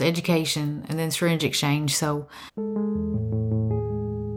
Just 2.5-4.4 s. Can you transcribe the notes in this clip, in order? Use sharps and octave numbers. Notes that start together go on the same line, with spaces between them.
G#3 A4
G#3
E2
A2
A2
A2
D#2 G#4
G#3
D#2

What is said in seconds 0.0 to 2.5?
education, and then syringe exchange. So